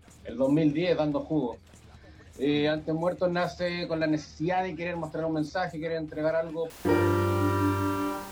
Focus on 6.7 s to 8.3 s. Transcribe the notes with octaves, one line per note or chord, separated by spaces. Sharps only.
G2 F3 G3 D4 A#4